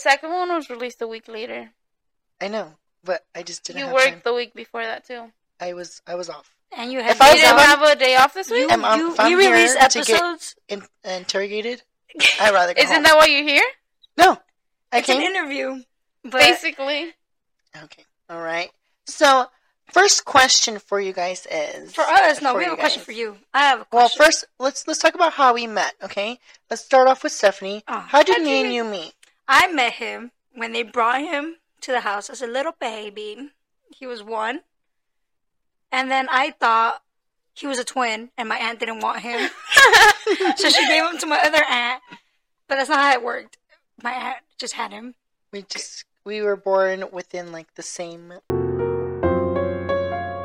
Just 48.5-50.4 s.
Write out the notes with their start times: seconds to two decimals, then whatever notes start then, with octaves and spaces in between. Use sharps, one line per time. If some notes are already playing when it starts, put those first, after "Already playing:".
Already playing: F2 C3 F3 A#3 F#4 A4
48.79 A#4
49.01 A#4
49.23 F#2 F3 C4 C5
49.56 C#5
49.89 C#5
50.12 F5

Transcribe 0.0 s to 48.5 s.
second one was released a week later. I know, but I just didn't You have worked time. the week before that too. I was I was off. And you I You didn't on- have a day off this week. you, I'm- you, if I'm you release episodes. In, interrogated. I'd rather go Isn't home. that why you're here? no? I It's an interview, but Basically. Okay. All right. So, first question for you guys is for us, no, for we have a question for you. I have a question. Well, first let's let's talk about how we met. Okay. Let's start off with Stephanie. Oh, how did me you and you meet? I met him when they brought him to the house as a little baby. He was one. And then I thought he was a twin, and my aunt didn't want him. so she gave him to my other aunt. But that's not how it worked. My aunt just had him We just we were born within like the same